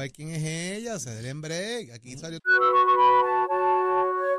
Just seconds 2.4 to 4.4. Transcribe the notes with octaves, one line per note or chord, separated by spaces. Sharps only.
F#4 B4 F#6
E6
C#6
C#6
B5
A5
F#4 C#5 A5
C#5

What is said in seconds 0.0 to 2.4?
ver quién es ella, se den break. Aquí salió